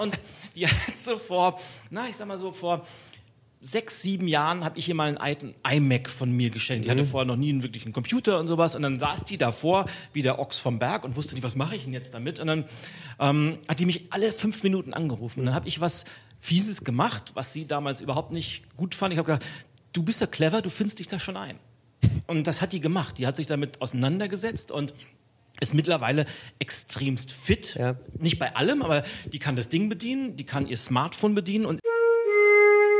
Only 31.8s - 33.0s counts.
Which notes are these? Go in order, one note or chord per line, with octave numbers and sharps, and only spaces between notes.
A#4
G#4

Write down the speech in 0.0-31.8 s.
Und die hat so vor, na, ich sag mal so vor sechs, sieben Jahren habe ich ihr mal einen alten iMac von mir geschenkt. Die hatte mhm. vorher noch nie einen wirklichen Computer und sowas. Und dann saß die davor, wie der Ochs vom Berg und wusste nicht, was mache ich denn jetzt damit. Und dann ähm, hat die mich alle fünf Minuten angerufen. Und dann habe ich was Fieses gemacht, was sie damals überhaupt nicht gut fand. Ich habe gedacht, du bist ja clever, du findest dich da schon ein. Und das hat die gemacht. Die hat sich damit auseinandergesetzt und ist mittlerweile extremst fit. Ja. Nicht bei allem, aber die kann das Ding bedienen, die kann ihr Smartphone bedienen und